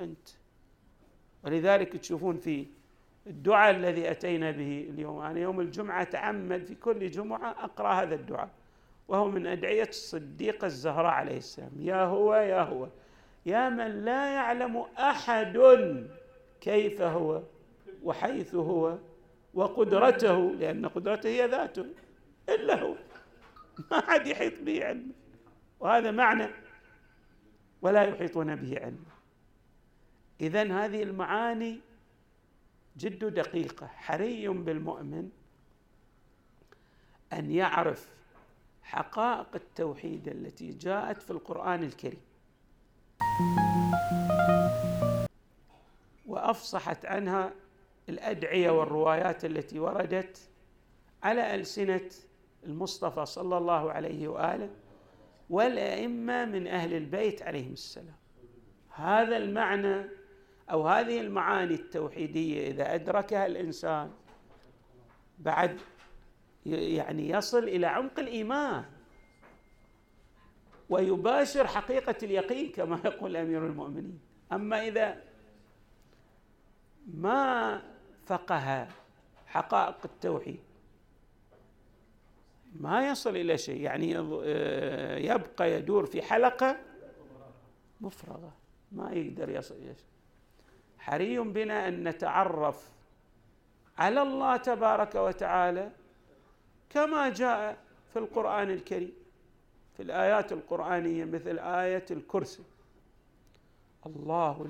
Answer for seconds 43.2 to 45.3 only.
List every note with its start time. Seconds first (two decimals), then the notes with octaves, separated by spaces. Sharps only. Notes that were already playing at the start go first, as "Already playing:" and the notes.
43.21 G#2 A#5
43.39 F3
43.57 G#2 G#5
43.75 F3
43.93 G2 F5
44.11 F3
44.29 G2 D#5
44.39 F5
44.48 F3 D#5
44.66 A#2
44.83 F3
45.02 A#2 D5